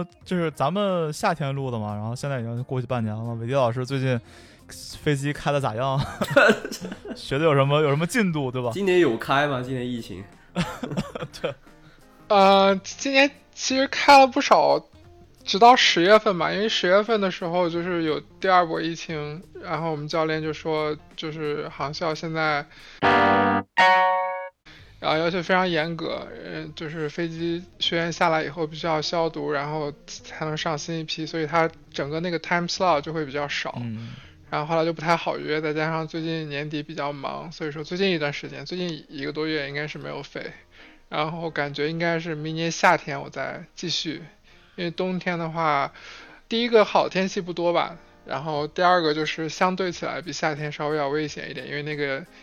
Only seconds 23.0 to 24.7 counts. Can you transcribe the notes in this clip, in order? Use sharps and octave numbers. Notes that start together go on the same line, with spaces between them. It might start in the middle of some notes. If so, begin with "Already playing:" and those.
G2 G3 A#3 B3
C#5 F5 F#5 A#5